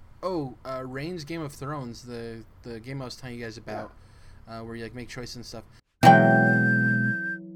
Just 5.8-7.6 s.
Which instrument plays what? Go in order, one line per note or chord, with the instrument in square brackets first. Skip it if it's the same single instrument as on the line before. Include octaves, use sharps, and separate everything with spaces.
[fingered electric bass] B2 G#3 [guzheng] E3 F#3 [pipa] C4 G5 [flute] G6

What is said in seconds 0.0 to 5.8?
oh, uh, Reigns Game of Thrones, the the game I was telling you guys about, uh, where you like make choices and stuff.